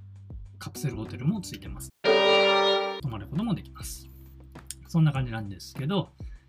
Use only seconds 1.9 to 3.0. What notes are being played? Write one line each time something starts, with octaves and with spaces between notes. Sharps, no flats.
G3 C#4 A4 A#4 C#5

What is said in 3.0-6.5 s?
泊まることもできます。そんな感じなんですけど、